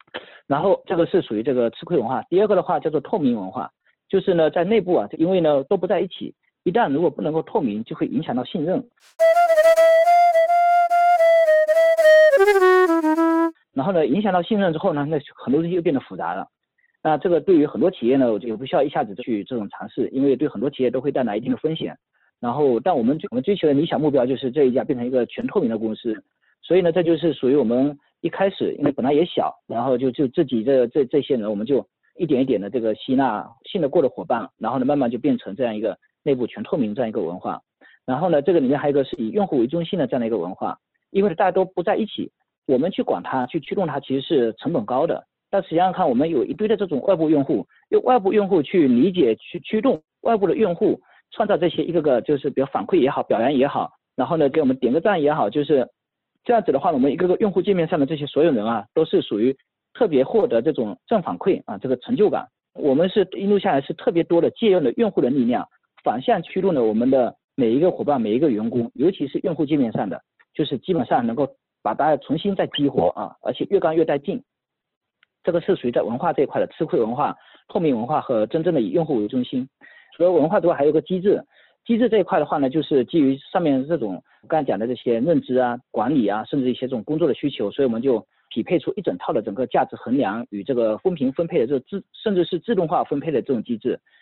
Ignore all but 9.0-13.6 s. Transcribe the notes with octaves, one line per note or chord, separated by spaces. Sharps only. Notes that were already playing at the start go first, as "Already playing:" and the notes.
E5
F5
E5
D#5
E5
E5
F5
E5
F5
F5
E5
D#5
D#5
E5
E5
D#5
C#5
G4
G#4
G4
F#4
E4
D#4
E4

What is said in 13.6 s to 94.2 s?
然后呢，影响到信任之后呢，那很多东西又变得复杂了。那这个对于很多企业呢，我就不需要一下子去这种尝试，因为对很多企业都会带来一定的风险。然后，但我们我们追求的理想目标就是这一家变成一个全透明的公司。所以呢，这就是属于我们一开始，因为本来也小，然后就就自己这这这些人，我们就一点一点的这个吸纳信得过的伙伴，然后呢，慢慢就变成这样一个内部全透明这样一个文化。然后呢，这个里面还有一个是以用户为中心的这样的一个文化，因为大家都不在一起，我们去管它、去驱动它，其实是成本高的。但实际上看，我们有一堆的这种外部用户，用外部用户去理解、去驱动外部的用户，创造这些一个个就是比如反馈也好、表扬也好，然后呢给我们点个赞也好，就是这样子的话，我们一个个用户界面上的这些所有人啊，都是属于特别获得这种正反馈啊，这个成就感。我们是一路下来是特别多的借用了用户的力量，反向驱动了我们的每一个伙伴、每一个员工，尤其是用户界面上的，就是基本上能够把大家重新再激活啊，而且越干越带劲。这个是属于在文化这一块的吃亏文化、透明文化和真正的以用户为中心。除了文化之外，还有个机制。机制这一块的话呢，就是基于上面这种刚才讲的这些认知啊、管理啊，甚至一些这种工作的需求，所以我们就匹配出一整套的整个价值衡量与这个公平分配的这自，甚至是自动化分配的这种机制。